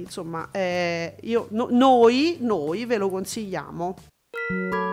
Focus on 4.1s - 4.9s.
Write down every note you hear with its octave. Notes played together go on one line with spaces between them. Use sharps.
A#4 F6 B6
F#3
A4 B5 D6 G#6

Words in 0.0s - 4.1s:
Insomma, eh, io, no- noi, noi ve lo consigliamo.